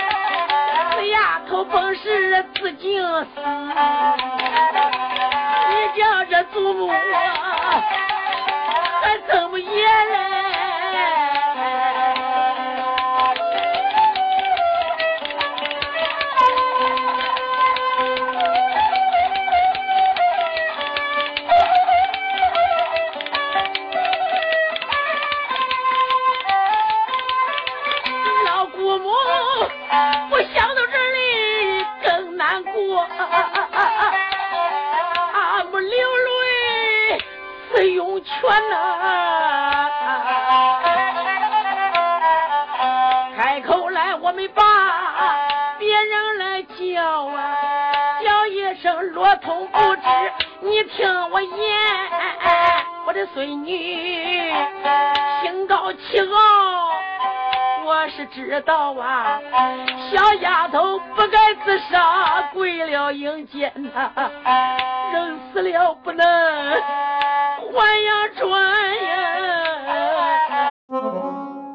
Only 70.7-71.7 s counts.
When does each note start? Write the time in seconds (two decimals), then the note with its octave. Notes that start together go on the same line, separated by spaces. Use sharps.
70.92 C4
71.01 A3
71.11 F#3
71.20 C#4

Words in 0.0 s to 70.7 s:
这丫头本是自尽死，你叫这祖母还怎么演嘞？全呐！开口来，我没把别人来叫啊，叫一声罗通不知，你听我言，我的孙女心高气傲，我是知道啊，小丫头不该自杀，跪了阴间呐，人死了不能。还呀转呀，